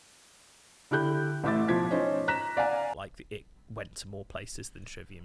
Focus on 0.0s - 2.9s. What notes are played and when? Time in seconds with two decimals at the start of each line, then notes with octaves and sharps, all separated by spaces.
0.91 D3 E4 G4 F#6 G6
1.44 A1 A2 E5 D6 A6
1.68 B1 F3 G#6 B6
1.91 C#4 D#4 C5
2.28 A#5 F#6 A#6 B6 E7
2.57 D5 F5 F#5 G#5 A#5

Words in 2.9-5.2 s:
like it went to more places than Trivium.